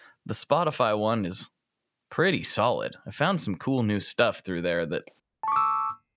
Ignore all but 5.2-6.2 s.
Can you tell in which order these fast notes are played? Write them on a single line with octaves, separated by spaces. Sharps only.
A5 C#6 D6 E6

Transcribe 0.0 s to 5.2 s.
the Spotify one is pretty solid. I found some cool new stuff through there that